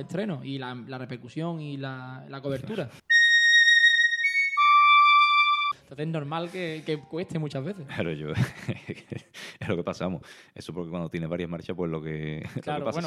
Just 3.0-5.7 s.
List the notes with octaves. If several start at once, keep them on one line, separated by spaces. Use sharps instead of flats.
A#6
C#7
D6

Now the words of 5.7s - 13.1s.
Entonces es normal que, que cueste muchas veces. Claro, yo, es lo que pasamos. Eso porque cuando tienes varias marchas, pues lo que, lo que Claro, pasa, bueno.